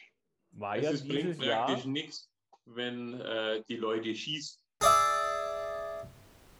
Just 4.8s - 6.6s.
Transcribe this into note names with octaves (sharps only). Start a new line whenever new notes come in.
G#4 D5 E5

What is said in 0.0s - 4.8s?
War ja es bringt praktisch nichts, wenn äh, die Leute schießen